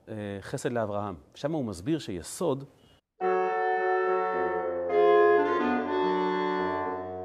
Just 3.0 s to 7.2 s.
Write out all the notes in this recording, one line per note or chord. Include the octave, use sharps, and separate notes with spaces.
F#3 F#4 A4
F#3
F#3
F#3
F2
F2
F2 F4 G#4
F2
D4
F#2 C#4 F4
B3 D4
D3
D4 F#4
F#3
D3
F#2
F#2